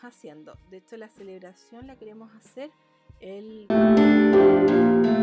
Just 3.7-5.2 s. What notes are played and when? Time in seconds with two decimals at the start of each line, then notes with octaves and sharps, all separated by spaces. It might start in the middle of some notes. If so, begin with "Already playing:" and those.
Already playing: A#2 A3 G4
3.97 D4
4.33 F3 G4
4.51 G4
4.68 A#2
5.04 A3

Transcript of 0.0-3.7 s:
haciendo. De hecho, la celebración la queremos hacer el